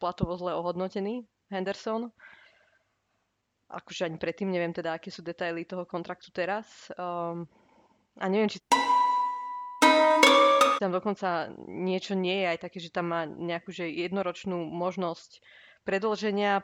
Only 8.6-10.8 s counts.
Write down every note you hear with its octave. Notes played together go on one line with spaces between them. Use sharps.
B5
D#4 B5
C#5 D6
D#6